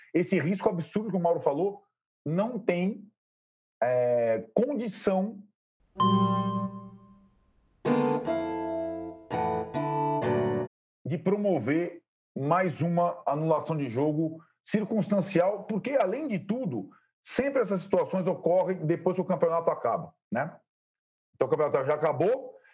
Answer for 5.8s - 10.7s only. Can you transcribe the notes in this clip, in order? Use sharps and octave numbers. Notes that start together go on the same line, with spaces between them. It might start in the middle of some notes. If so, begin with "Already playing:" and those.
A#2 F#3 G3 F#4 C6
D3 D#3 G#3 A#3 B3
F2 E4 F5
F2 A2 E3 F#5
D3 E4
D2 G2 A#2 F#3 D5